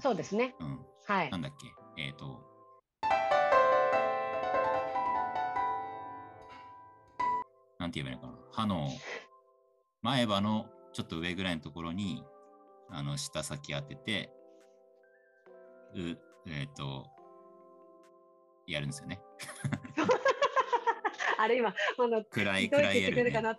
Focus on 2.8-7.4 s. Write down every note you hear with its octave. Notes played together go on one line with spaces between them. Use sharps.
A5
E5 G5
D5 F#5
C5 E5
D5 F#5
E5 G5
E5
F#5
C5 E5
A5
E5 G5
G5 B5
B5
F#5 A5
F#5 A5
G5 B5
B5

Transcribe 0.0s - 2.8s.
い。そうですね。うん。はいな。んだっけ？えっ、と、